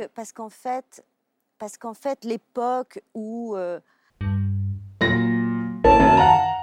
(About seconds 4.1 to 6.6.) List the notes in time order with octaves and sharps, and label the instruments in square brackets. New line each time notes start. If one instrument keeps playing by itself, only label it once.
[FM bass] G2
[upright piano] A#2 A#6 [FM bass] F#3
[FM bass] A1 [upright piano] A#3 C#4 E4 [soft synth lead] A5
[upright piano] F#2 [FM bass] D#3
[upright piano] F5 F#5 A#5